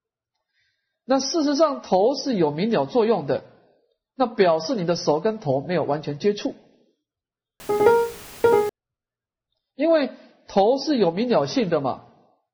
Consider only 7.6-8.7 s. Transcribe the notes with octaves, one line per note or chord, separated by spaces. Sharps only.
G#4
G#4
A#4
A#4
G#4